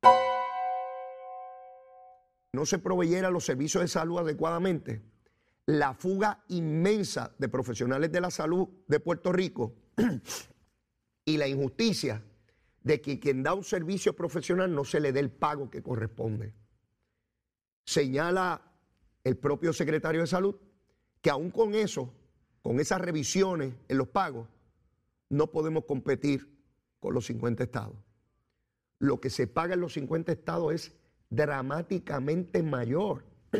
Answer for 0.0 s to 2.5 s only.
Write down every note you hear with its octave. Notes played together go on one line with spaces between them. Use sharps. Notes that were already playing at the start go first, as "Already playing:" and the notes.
C5 F#5 B5